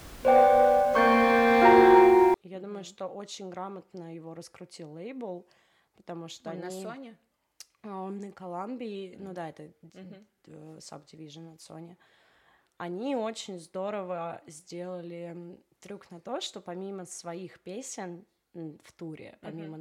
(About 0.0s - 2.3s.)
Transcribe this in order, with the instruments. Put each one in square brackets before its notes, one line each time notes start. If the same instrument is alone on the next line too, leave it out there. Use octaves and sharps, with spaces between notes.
[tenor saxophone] B3 [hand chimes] C5 D5 G5
[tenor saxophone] A#3 [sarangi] C4 [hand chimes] C#6 G6 A6
[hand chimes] F4 F#4 [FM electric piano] F5 A#5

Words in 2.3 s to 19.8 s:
Я uh-huh. думаю, что очень грамотно его раскрутил лейбл потому что Он они... на Sony? А, он на Колумбии, ну да, это subdivision от Sony. Они очень здорово сделали трюк на то, что помимо своих песен в туре, помимо uh-huh.